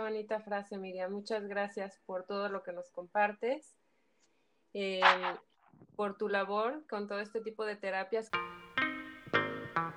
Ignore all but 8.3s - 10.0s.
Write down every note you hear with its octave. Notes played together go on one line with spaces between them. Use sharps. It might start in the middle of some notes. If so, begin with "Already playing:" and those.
F3 A#4
C4 D#4
G#1 A#3 C4
E3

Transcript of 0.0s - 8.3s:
bonita frase, Miriam. Muchas gracias por todo lo que nos compartes, eh, por tu labor con todo este tipo de terapias